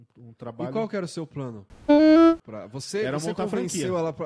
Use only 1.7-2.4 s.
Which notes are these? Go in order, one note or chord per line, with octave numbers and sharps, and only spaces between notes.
D4
D#4
E4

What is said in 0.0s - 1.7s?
um trabalho. E qual que era o seu plano?